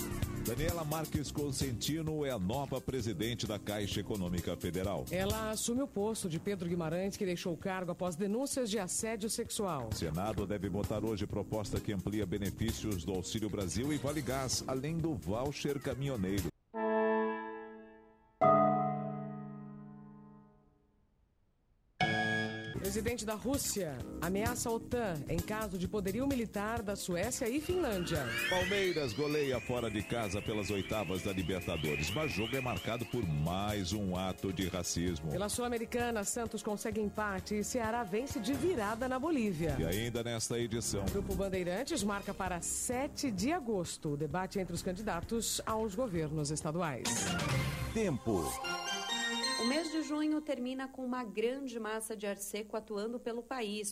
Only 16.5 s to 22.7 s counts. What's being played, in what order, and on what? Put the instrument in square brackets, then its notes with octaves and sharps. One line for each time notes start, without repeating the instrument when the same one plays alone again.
[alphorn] A3 [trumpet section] E4 G#4 A5
[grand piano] D3 G#3 D#5 [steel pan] E5 [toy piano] F#5 D#6
[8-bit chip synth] A2 [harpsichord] F#5 [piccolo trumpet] G#6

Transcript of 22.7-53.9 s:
Presidente da Rússia ameaça a OTAN em caso de poderio militar da Suécia e Finlândia. Palmeiras goleia fora de casa pelas oitavas da Libertadores, mas jogo é marcado por mais um ato de racismo. Pela Sul-Americana, Santos consegue empate e Ceará vence de virada na Bolívia. E ainda nesta edição. O Grupo Bandeirantes marca para 7 de agosto o debate entre os candidatos aos governos estaduais. Tempo. O mês de junho termina com uma grande massa de ar seco atuando pelo país,